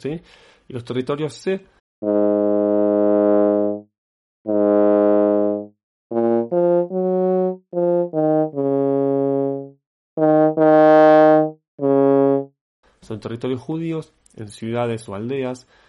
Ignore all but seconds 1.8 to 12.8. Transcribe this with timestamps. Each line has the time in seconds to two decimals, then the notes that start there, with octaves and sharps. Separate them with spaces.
2.04 G#2
4.47 G#2
6.11 A#2
6.52 F3
6.91 F#3
7.74 F3
8.14 D#3
8.55 C#3
10.18 D#3
10.58 D#3
11.81 C#3